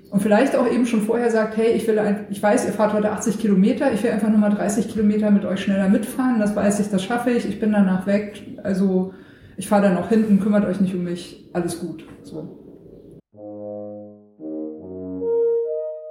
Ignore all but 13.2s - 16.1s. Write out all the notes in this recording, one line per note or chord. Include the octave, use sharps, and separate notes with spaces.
G#2
D#2
F#2
A#4
D#5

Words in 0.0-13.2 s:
und vielleicht auch eben schon vorher sagt, hey, ich will, ein, ich weiß, ihr fahrt heute 80 Kilometer, ich will einfach nur mal 30 Kilometer mit euch schneller mitfahren, das weiß ich, das schaffe ich, ich bin danach weg, also ich fahre dann auch hinten, kümmert euch nicht um mich, alles gut, so.